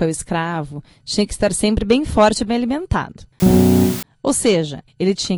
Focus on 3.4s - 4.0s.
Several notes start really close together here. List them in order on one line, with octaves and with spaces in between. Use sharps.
F#3 B2 F#2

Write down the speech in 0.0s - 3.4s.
o escravo tinha que estar sempre bem forte e bem alimentado.